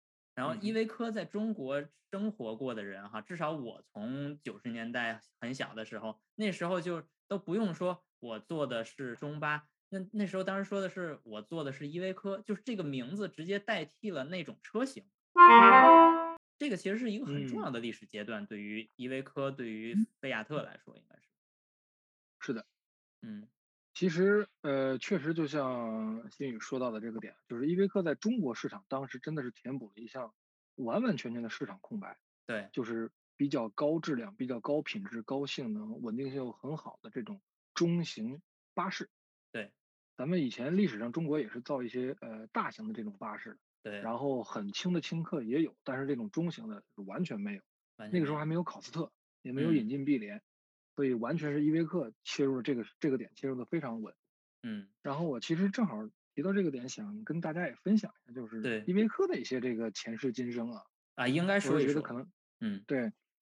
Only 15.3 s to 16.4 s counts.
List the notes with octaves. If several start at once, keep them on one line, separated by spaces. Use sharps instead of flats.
F4
A#3
G3
C4
E4